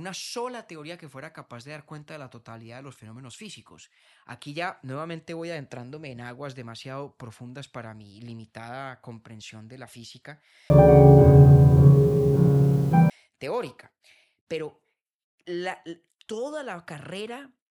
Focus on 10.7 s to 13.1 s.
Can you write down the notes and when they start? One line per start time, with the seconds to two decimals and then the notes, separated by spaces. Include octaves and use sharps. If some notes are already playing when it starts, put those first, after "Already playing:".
Already playing: D2 C#3 E3 D5
10.78 G5
10.88 F#5
11.17 F#1 E2 B2 G#3 F#5
11.75 D#2 C#3 F3 G#3
12.33 C2 A#2 F3
12.91 E3 G3 A#3 G5